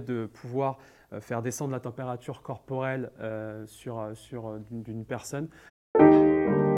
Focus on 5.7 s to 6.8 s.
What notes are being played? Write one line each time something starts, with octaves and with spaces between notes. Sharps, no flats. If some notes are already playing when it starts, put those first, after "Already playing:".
A4
D#2 D#4 G4
D3 G3 A#3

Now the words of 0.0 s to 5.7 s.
de pouvoir faire descendre la température corporelle sur, sur d'une personne